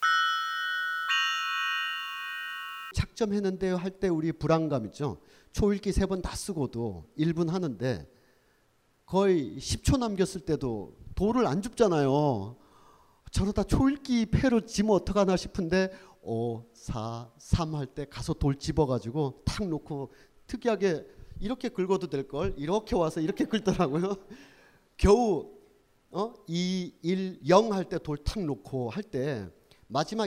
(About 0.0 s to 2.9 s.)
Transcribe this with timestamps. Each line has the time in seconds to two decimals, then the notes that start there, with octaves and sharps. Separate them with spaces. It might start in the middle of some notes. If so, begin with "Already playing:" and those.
0.03 E6 F#6 G6 A#6
1.08 C#6 G6 A#6 D#7 F7 F#7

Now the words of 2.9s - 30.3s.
착점했는데요 할때 우리 불안감 있죠. 초읽기 세번다 쓰고도 1분 하는데 거의 10초 남겼을 때도 돌을 안 줍잖아요. 저러다 초읽기 패로 지면 어떡하나 싶은데 5, 4, 3할때 가서 돌 집어가지고 탁 놓고 특이하게 이렇게 긁어도 될걸 이렇게 와서 이렇게 긁더라고요. 겨우 어? 2, 1, 0할때돌탁 놓고 할때 마지막